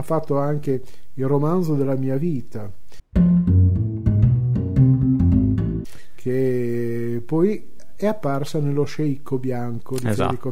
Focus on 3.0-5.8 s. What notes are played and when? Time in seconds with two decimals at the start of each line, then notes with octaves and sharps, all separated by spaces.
3.16 F3
3.47 F#2
3.75 A2
4.06 G#2
4.22 B2
4.55 F#2
4.76 C3
5.01 C4
5.20 F2
5.32 G#1
5.58 A1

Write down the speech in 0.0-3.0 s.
fatto anche il romanzo della mia vita,